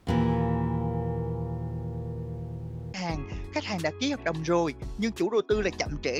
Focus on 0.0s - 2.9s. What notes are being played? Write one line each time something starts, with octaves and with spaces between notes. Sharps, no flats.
D#2 A#2 E3